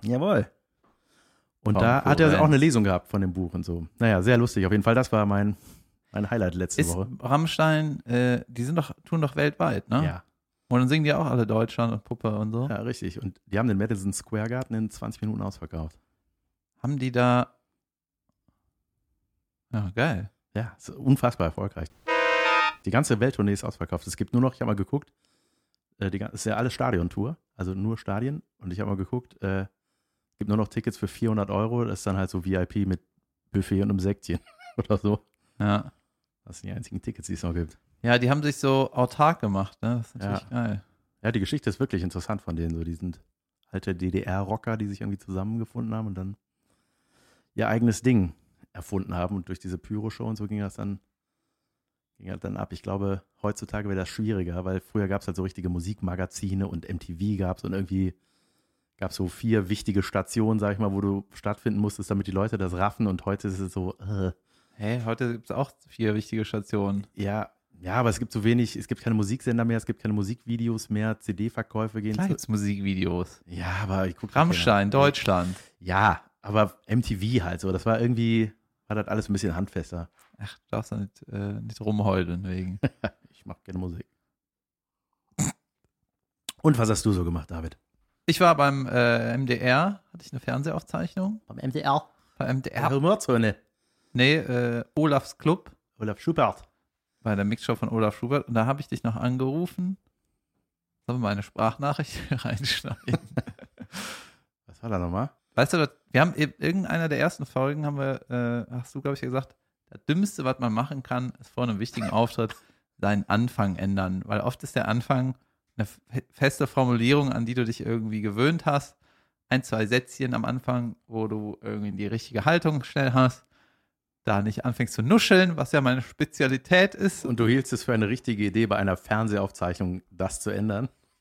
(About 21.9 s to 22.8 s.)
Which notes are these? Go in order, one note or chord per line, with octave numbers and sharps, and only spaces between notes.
D#4 E4 B4 C5
A#4 A5 D#6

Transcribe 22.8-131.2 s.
Die ganze Welttournee ist ausverkauft. Es gibt nur noch, ich habe mal geguckt, äh, die, ist ja alles Stadiontour, also nur Stadien. Und ich habe mal geguckt, äh, gibt nur noch Tickets für 400 Euro. Das ist dann halt so VIP mit Buffet und einem Säckchen oder so. Ja. Das sind die einzigen Tickets, die es noch gibt. Ja, die haben sich so autark gemacht, ne? Das ist natürlich geil. Ja, die Geschichte ist wirklich interessant von denen. So, die sind alte DDR-Rocker, die sich irgendwie zusammengefunden haben und dann ihr eigenes Ding erfunden haben. Und durch diese Pyro-Show und so ging das dann, ging das dann ab. Ich glaube, heutzutage wäre das schwieriger, weil früher gab es halt so richtige Musikmagazine und MTV gab es und irgendwie gab es so vier wichtige Stationen, sag ich mal, wo du stattfinden musstest, damit die Leute das raffen. Und heute ist es so, äh, Hey, heute gibt's auch vier wichtige Stationen. ja, ja, aber es gibt so wenig, es gibt keine Musiksender mehr, es gibt keine Musikvideos mehr, CD-Verkäufe gehen Klar zu. gibt's Musikvideos. Ja, aber ich gucke Rammstein, Deutschland. Ja, aber MTV halt so. Das war irgendwie, war das alles ein bisschen handfester. Ach, du darfst da nicht, äh, nicht rumheulen wegen. Ich mache gerne Musik. Und was hast du so gemacht, David? Ich war beim äh, MDR, hatte ich eine Fernsehaufzeichnung. Beim MDR. Bei MDR. Humorzone. Nee, äh, Olafs Club. Olaf Schubert. Bei der Mixshow von Olaf Schubert und da habe ich dich noch angerufen. Sollen wir mal eine Sprachnachricht reinschneiden? Was war da nochmal? weißt du, wir haben in irgendeiner der ersten Folgen haben wir, äh, hast du, glaube ich, gesagt, das Dümmste, was man machen kann, ist vor einem wichtigen Auftritt seinen Anfang ändern. Weil oft ist der Anfang eine fe- feste Formulierung, an die du dich irgendwie gewöhnt hast. Ein, zwei Sätzchen am Anfang, wo du irgendwie die richtige Haltung schnell hast. Da nicht anfängst zu nuscheln, was ja meine Spezialität ist. Und du hieltst es für eine richtige Idee, bei einer Fernsehaufzeichnung das zu ändern?